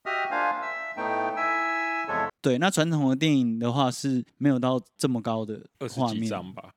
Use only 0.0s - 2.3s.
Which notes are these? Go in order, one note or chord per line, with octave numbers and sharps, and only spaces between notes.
F#4 G4 D#5 E5 D#6 F6
A#3 D4 F4 C5 F5 G#5
E5 E6
A2 A3 B3 D#4 G5
E4 E5 G#5 E6
E2 C3 F3 G#3 A4 C#5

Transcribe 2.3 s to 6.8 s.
对，那传统的电影的话是没有到这么高的画面，张吧？